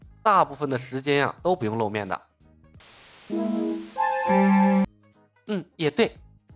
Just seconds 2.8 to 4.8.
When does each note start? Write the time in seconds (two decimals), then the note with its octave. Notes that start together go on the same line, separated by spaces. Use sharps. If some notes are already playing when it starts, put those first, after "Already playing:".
3.30 G#3 A#3 E4
3.96 C5 G#5 A5
4.28 G3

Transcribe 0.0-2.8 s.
大部分的时间呀都不用露面的。